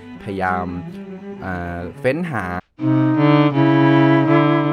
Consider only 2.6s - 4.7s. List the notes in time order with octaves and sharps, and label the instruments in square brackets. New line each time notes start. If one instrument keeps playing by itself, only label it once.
[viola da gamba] C3 [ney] D#4
[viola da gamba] D3
[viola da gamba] C#3 [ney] E4
[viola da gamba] D3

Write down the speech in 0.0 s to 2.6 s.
พยายามเฟ้นหา